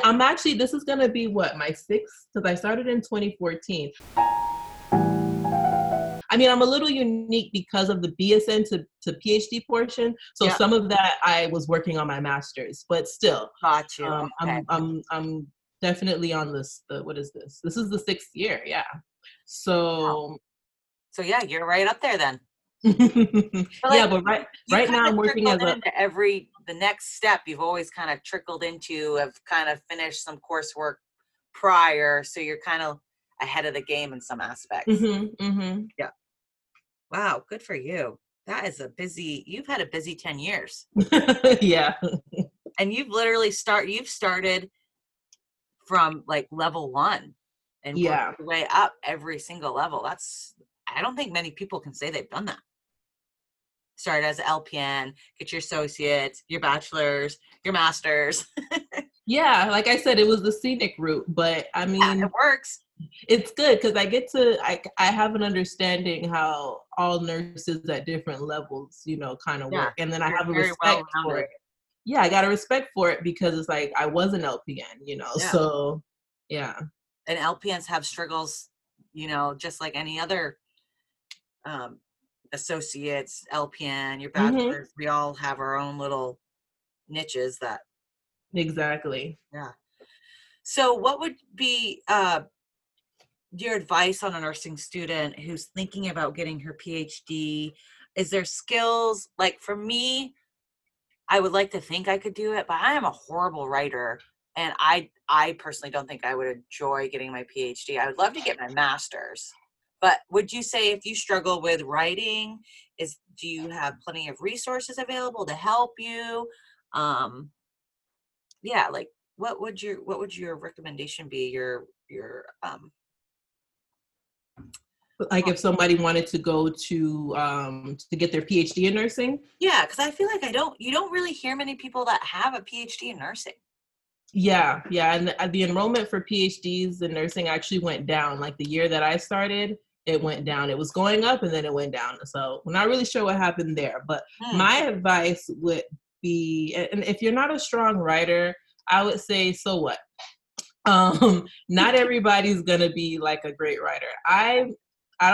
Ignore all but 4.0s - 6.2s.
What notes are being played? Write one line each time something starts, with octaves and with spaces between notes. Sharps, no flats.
G#5 A#5
A2 E3 G3 F#5 G#5
G#5
F5 G5
F#5
F5 G5
E5 F#5